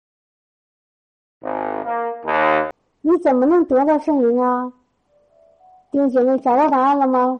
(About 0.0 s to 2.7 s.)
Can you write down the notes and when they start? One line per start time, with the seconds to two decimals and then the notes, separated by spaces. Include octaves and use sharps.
1.42 G#1
1.85 A#3
2.24 D#2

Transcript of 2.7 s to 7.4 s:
你怎么能得到圣灵啊？弟兄姐妹，找到答案了吗？